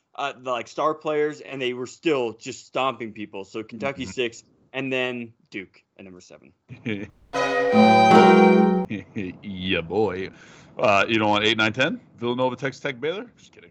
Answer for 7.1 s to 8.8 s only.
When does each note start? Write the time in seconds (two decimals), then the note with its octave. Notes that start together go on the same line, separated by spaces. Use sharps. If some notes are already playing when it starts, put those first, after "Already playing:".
7.33 C3 B4 D#5
7.72 A2 F#3 A3 B3 G5
8.11 F#3 G#3 E4 F#4 A#4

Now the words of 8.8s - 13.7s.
yeah, boy. Uh, you know, on eight, nine, ten, Villanova, Texas Tech, Baylor. Just kidding.